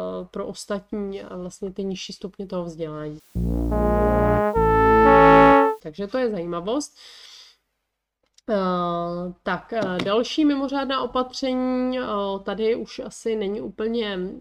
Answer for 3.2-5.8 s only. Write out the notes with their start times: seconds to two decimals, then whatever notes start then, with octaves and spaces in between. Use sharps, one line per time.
3.35 A#1
3.72 G#3
4.56 A1 A4
5.06 C#4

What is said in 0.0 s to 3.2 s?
pro ostatní vlastně ty nižší stupně toho vzdělání.